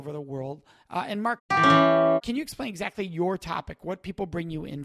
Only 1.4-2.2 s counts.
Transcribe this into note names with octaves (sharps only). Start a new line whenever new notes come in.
G4
E3
C#4
E3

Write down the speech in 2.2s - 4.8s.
can you explain exactly your topic? What people bring you in